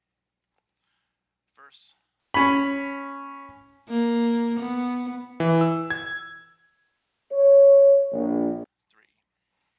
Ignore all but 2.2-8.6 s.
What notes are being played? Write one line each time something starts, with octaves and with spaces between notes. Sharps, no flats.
C#4 B5
A#3
B3
E3
E6
G#6
C#5
A#1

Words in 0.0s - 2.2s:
Verse